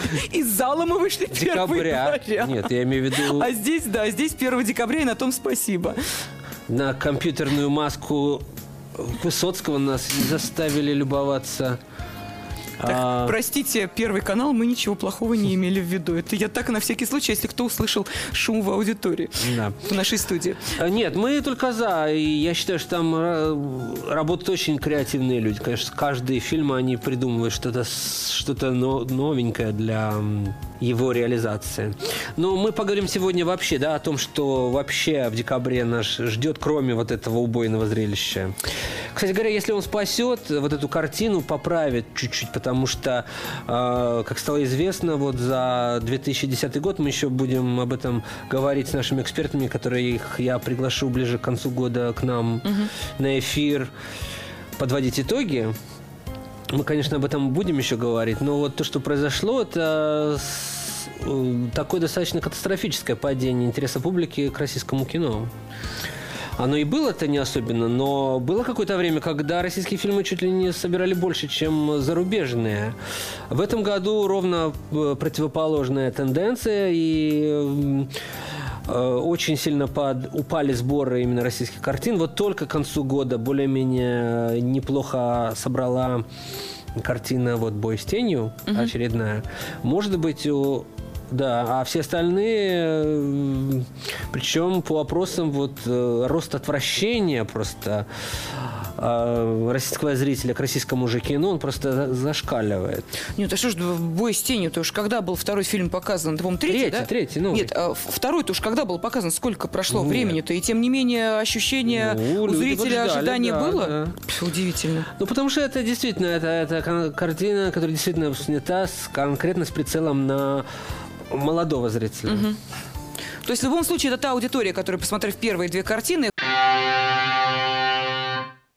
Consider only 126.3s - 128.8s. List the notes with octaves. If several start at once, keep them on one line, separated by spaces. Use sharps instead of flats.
C4 G4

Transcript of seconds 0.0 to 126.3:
Из зала мы вышли 1 декабря. января. Нет, я имею в виду А здесь, да, здесь 1 декабря, и на том спасибо. на компьютерную маску Высоцкого нас заставили любоваться. Так, А, простите, Первый канал, мы ничего плохого не имели в виду. Это я так на всякий случай, если кто услышал шум в аудитории Да. в нашей студии. А, Нет, мы только за. И я считаю, что там э, работают очень креативные люди. Конечно, каждый фильм они придумывают что-то но- новенькое для его реализации. Но мы поговорим сегодня вообще, да, о том, что вообще в декабре нас ждет, кроме вот этого убойного зрелища. Кстати говоря, если он спасет вот эту картину, поправит чуть-чуть, потому что, э, как стало известно, вот за 2010 год мы еще будем об этом говорить с нашими экспертами, которые их я приглашу ближе к концу года к нам на эфир подводить итоги. Мы, конечно, об этом будем еще говорить, но вот то, что произошло, это э, такое достаточно катастрофическое падение интереса публики к российскому кино. Оно и было-то не особенно, но было какое-то время, когда российские фильмы чуть ли не собирали больше, чем зарубежные. В этом году ровно э, противоположная тенденция, и э, очень сильно под, упали сборы именно российских картин. Вот только к концу года более-менее неплохо собрала картина вот «Бой с тенью» очередная. Может быть, у да, а все остальные, э, причем по вопросам вот э, роста отвращения просто э, российского зрителя к российскому же кино, он просто за- зашкаливает. Нет, а что ж, бой с тенью, то уж когда был второй фильм показан? По-моему, третий, Третий, да? третий, новый. Нет, а второй-то уж когда был показан? Сколько прошло времени-то? И тем не менее ощущение Ну, у зрителя ожидания да, было? да. Пф, удивительно. Ну, потому что это действительно, это, это картина, которая действительно снята с, конкретно с прицелом на молодого зрителя. То есть в любом случае это та аудитория, которая, посмотрев первые две картины,